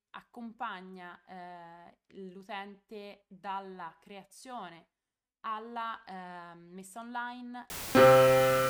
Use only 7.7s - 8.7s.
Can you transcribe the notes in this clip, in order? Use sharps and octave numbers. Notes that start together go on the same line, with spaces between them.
C3 C4